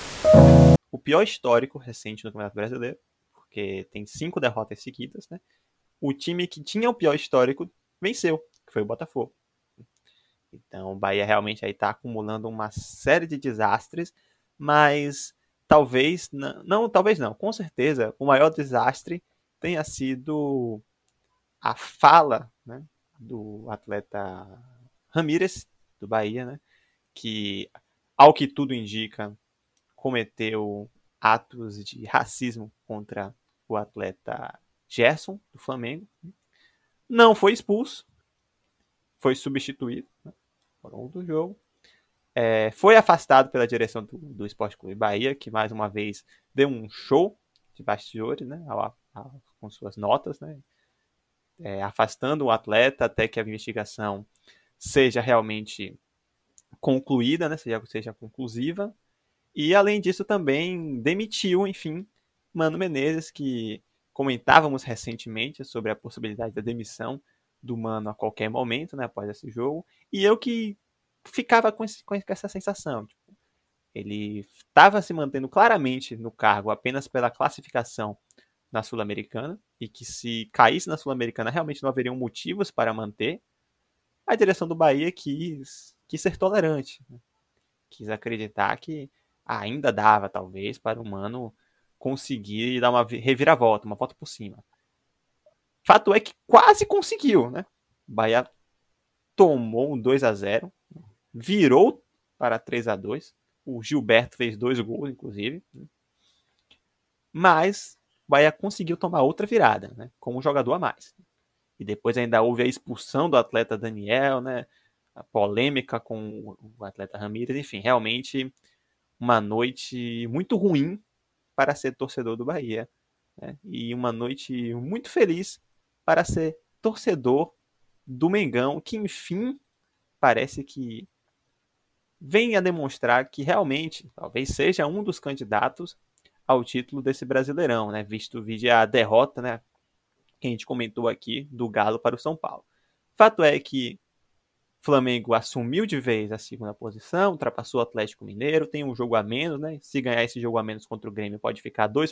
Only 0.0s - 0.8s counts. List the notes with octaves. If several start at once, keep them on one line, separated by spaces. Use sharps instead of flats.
D#5
E2 C#3 E3 G#3 B3 C#5